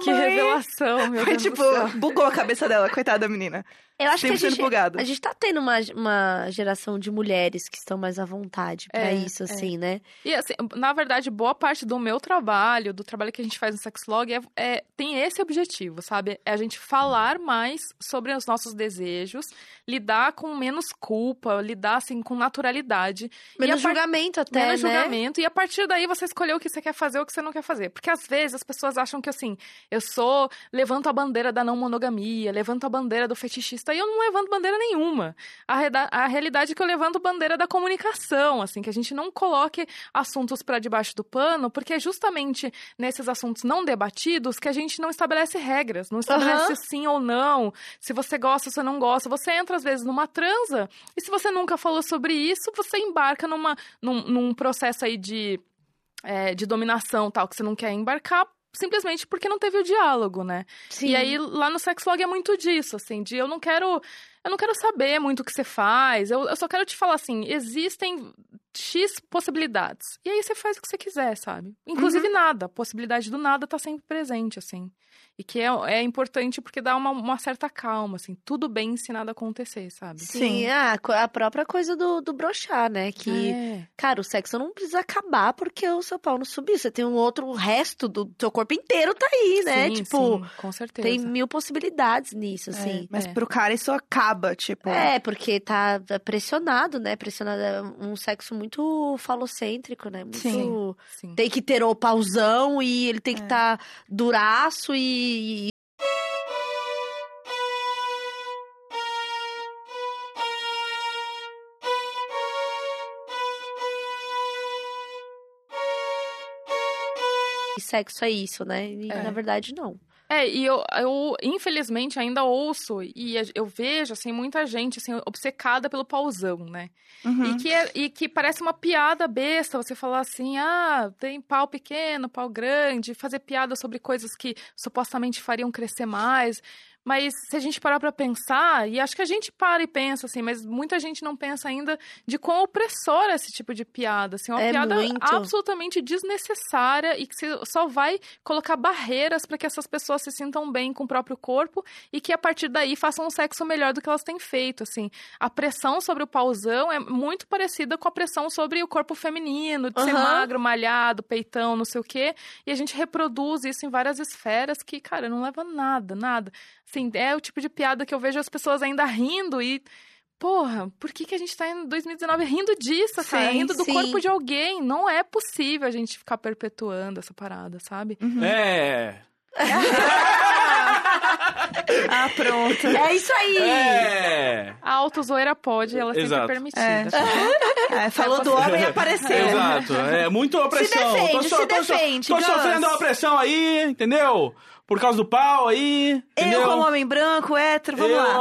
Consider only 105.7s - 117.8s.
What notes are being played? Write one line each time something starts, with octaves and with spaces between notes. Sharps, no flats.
C#5 E5
B4 D5
B4
A#4
B4
A#4
B4
A#4 C#5
B4
B4
A#4 C#5
A#4 C#5
B4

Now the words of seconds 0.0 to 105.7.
Que mãe. revelação, meu Foi Deus tipo, do céu. bugou a cabeça dela, coitada da menina. Eu acho que a 100% gente, bugado. a gente tá tendo uma, uma geração de mulheres que estão mais à vontade pra É, isso, é. assim, né? E assim, na verdade, boa parte do meu trabalho, do trabalho que a gente faz no Sexlog, é, é- tem esse objetivo, sabe? É a gente falar mais sobre os nossos desejos, lidar com menos culpa, lidar assim com naturalidade. Menos e a par- julgamento até, menos né? julgamento. E a partir daí você escolher o que você quer fazer ou o que você não quer fazer. Porque às vezes as pessoas acham que assim, eu sou, levanto a bandeira da não monogamia, levanto a bandeira do fetichista, e eu não levanto bandeira nenhuma. A, reda- a realidade é que eu levanto bandeira da comunicação, assim, que a gente não coloque assuntos pra debaixo do pano, porque é justamente nesses assuntos não debatidos que a gente não estabelece regras, não estabelece Aham. sim ou não, se você gosta, se você não gosta. Você entra, às vezes, numa transa, e se você nunca falou sobre isso, você embarca numa, num, num processo aí de, é, de dominação, tal, que você não quer embarcar, simplesmente porque não teve o diálogo, né? Sim. E aí, lá no Sexlog é muito disso, assim, de eu não quero. Eu não quero saber muito o que você faz. Eu, eu só quero te falar assim: existem X possibilidades. E aí você faz o que você quiser, sabe? Inclusive nada. A possibilidade do nada tá sempre presente, assim. E que é, é importante porque dá uma, uma certa calma, assim. Tudo bem se nada acontecer, sabe? Sim, Sim. ah, co- a própria coisa do, do brochar, né? Que, É. cara, o sexo não precisa acabar porque o seu pau não subiu. Você tem um outro resto do seu corpo inteiro tá aí, né? Sim, tipo, sim, com certeza. tem mil possibilidades nisso, assim. Mas É. pro cara isso acaba, tipo. É, porque tá pressionado, né? Pressionado é um sexo muito falocêntrico, né? Muito. Sim. Sim. Tem que ter o pauzão e ele tem que estar duraço e,